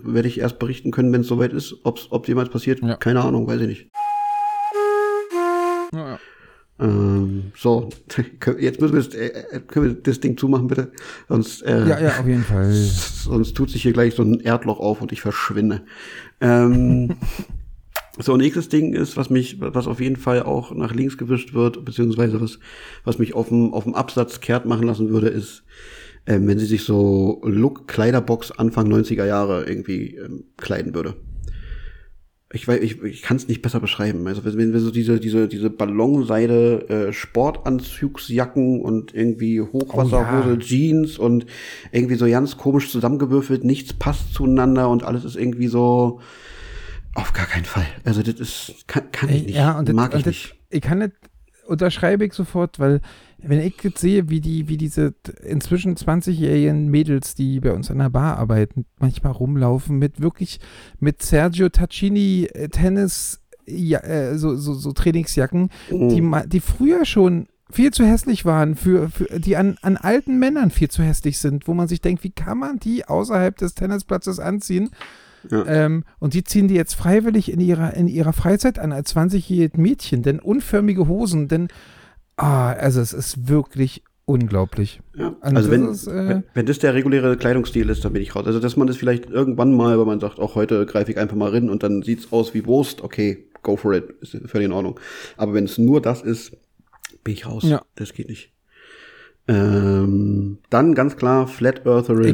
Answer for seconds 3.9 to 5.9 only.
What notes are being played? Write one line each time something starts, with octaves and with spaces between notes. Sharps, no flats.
G#5
G#4
F4